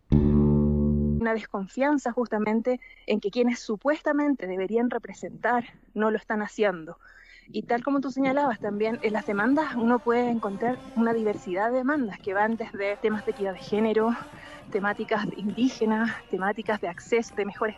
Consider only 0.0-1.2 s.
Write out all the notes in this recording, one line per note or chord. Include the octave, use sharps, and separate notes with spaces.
D2